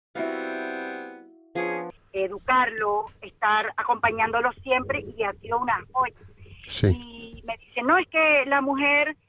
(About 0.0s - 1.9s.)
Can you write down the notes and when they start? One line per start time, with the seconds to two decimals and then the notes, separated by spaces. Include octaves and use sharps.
0.15 G3 B3 C4 E4 F#4 F5
1.55 F3 B3 C#4 D4 G#4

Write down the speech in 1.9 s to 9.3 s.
educarlo, estar acompañándolo siempre y ha sido una joya. Sí. Y me dice, no, es que la mujer